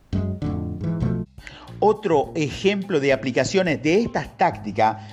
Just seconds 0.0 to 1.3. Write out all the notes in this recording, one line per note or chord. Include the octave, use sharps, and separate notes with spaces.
F#2 G#3
F2 A2 D3
G#2 E3
B1 B2 F3 A3